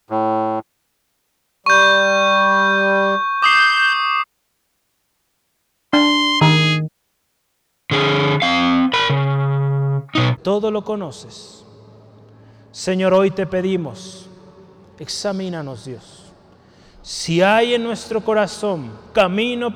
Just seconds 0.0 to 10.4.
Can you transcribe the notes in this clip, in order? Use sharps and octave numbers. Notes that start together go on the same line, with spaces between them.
A2
G3 C#6 G6
D6 D#6 G6 C7
D4 C6
D#3 G#4
D3 G#4
C4 F5
A#4 B5
C#3
B2 D#4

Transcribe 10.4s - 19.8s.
todo lo conoces. Señor, hoy te pedimos, examínanos Dios. Si hay en nuestro corazón camino